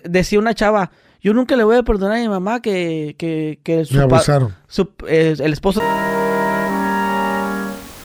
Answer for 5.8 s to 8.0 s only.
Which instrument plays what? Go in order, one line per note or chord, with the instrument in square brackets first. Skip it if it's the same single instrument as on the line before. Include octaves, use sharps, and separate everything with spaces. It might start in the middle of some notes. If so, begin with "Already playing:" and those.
Already playing: [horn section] D#3 G3 C#4 E4 A#4 [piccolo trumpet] A#5
[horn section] G3 A#3 C#4 [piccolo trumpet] A#5